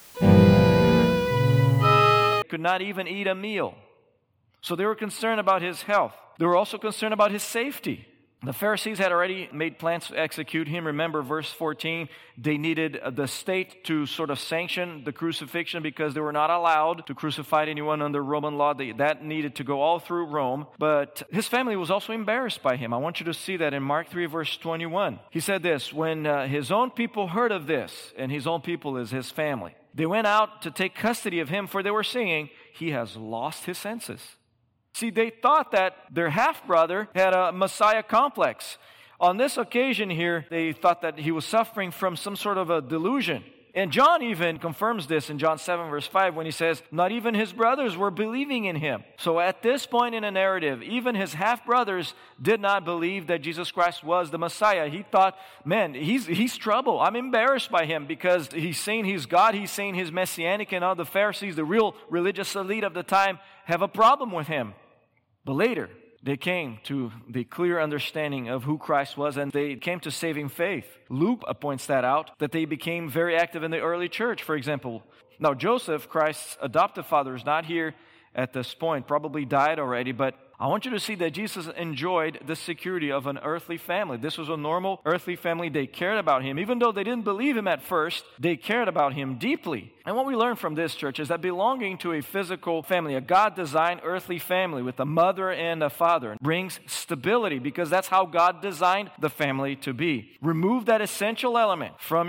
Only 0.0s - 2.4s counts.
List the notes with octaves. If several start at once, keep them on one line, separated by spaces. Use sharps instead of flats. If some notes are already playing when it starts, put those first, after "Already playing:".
G1 G2 A#2 E3 F3 G3 A#3 B4
D2
A#2 C#3 B5
G#4 D#5 E6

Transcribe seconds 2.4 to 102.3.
could not even eat a meal. So they were concerned about his health. They were also concerned about his safety. The Pharisees had already made plans to execute him. Remember verse 14, they needed the state to sort of sanction the crucifixion because they were not allowed to crucify anyone under Roman law. that needed to go all through Rome. But his family was also embarrassed by him. I want you to see that in Mark 3 verse 21. He said this, when uh, his own people heard of this, and his own people is his family, they went out to take custody of him for they were saying, he has lost his senses. See, they thought that their half brother had a Messiah complex. On this occasion here, they thought that he was suffering from some sort of a delusion. And John even confirms this in John 7 verse 5 when he says, not even his brothers were believing in him. So at this point in the narrative, even his half brothers did not believe that Jesus Christ was the Messiah. He thought, man, he's, he's trouble. I'm embarrassed by him because he's saying he's God. He's saying he's messianic and all the Pharisees, the real religious elite of the time, have a problem with him. But later, they came to the clear understanding of who Christ was and they came to saving faith. Luke points that out, that they became very active in the early church, for example. Now, Joseph, Christ's adoptive father, is not here at this point, probably died already, but I want you to see that Jesus enjoyed the security of an earthly family. This was a normal earthly family. They cared about him. Even though they didn't believe him at first, they cared about him deeply. And what we learn from this church is that belonging to a physical family, a God designed earthly family with a mother and a father, brings stability because that's how God designed the family to be. Remove that essential element from